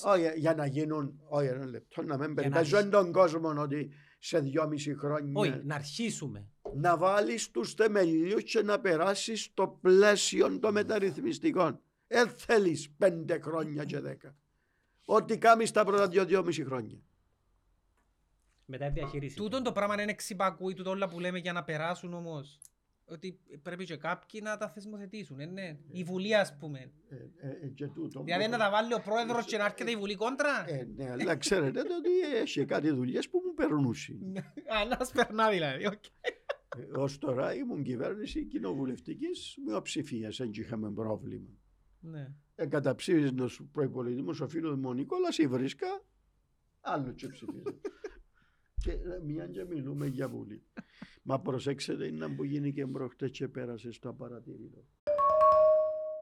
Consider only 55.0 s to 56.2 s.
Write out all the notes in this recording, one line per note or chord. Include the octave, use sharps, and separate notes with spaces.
D5
C#6
D#5
C#6
D#5